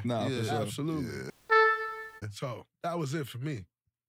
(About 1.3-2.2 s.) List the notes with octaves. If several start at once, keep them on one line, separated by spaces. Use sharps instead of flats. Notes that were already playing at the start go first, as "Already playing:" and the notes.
A4